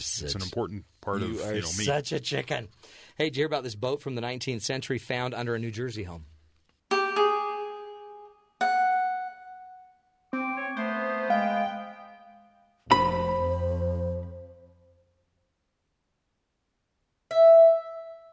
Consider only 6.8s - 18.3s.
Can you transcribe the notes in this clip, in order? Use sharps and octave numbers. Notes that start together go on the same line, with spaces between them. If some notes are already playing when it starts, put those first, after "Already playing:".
G4
G#4
F#5
C4 D6
C#5
A3 B3 C5
G#3 F5 G5
F1 C5 B5
F2
E5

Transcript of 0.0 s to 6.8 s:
You're it's an important part you of you know me. such a chicken. Hey, did you hear about this boat from the 19th century found under a New Jersey home?